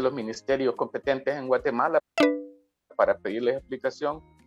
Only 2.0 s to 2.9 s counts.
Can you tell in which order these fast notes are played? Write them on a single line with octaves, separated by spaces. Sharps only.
E5 D4 B4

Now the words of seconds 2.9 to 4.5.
para pedirles explicación